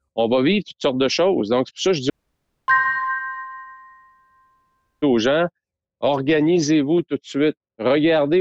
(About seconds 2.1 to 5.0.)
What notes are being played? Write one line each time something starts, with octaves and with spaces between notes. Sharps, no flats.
C6 G6 A#6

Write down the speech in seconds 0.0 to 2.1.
On va vivre toutes sortes de choses. Donc, c'est pour ça que je dis